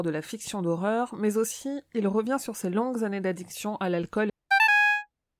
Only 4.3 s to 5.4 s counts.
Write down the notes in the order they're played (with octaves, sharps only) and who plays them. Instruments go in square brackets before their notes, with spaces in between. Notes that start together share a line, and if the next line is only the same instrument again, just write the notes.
[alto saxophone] G5
A5
G#5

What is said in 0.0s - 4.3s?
de la fiction d'horreur, mais aussi il revient sur ses longues années d'addiction à l'alcool